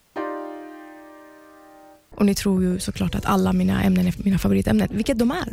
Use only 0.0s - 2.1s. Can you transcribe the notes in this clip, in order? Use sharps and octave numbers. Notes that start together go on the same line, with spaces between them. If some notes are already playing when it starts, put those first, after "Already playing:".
D#4 F4 G4 D5 G5 C6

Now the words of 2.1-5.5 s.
Och ni tror ju såklart att alla mina ämnen är mina favoritämnen, vilket de är